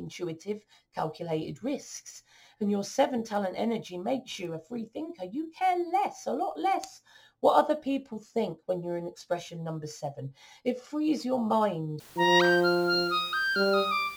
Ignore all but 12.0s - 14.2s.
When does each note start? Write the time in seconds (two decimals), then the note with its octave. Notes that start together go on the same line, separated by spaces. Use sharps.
12.17 F3 A#5
12.41 G6
12.63 F6
12.87 F6
13.10 D#6
13.33 G6
13.56 G3 F6
13.74 D#6
13.91 D6